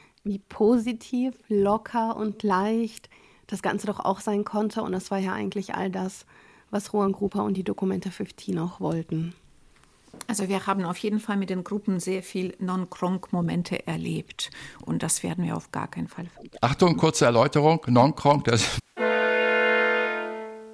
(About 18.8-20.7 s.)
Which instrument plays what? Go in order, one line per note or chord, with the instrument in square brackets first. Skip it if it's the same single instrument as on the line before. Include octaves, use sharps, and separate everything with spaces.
[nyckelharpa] A3 [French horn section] D#4 F4 [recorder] B4